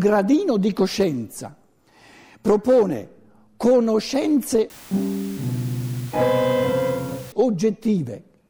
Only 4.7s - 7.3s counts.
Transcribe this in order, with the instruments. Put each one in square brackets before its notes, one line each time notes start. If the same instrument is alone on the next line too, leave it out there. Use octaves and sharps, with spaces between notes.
[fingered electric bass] G3 C4 C#4
C#2 B2
[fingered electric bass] D#1 C2 [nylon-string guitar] B2 D#5 G#5 [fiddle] B4 C5
[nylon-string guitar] F2 C#3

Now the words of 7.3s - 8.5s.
oggettive